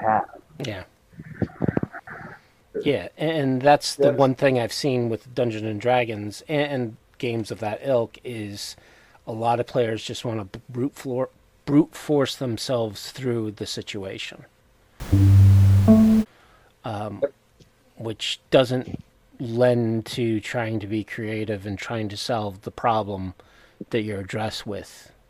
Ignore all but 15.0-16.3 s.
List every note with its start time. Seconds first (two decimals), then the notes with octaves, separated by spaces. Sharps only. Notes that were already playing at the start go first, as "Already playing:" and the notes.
15.13 G2
15.88 A3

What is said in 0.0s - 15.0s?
have. Yeah. Yeah, and that's the Yes. one thing I've seen with Dungeons and Dragons and, games of that ilk is a lot of players just want to brute floor, brute force themselves through the situation,